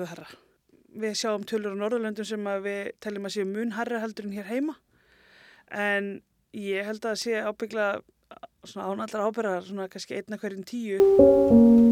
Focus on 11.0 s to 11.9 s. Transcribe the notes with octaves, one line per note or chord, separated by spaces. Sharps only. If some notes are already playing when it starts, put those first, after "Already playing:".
Already playing: G4
C#4
A#3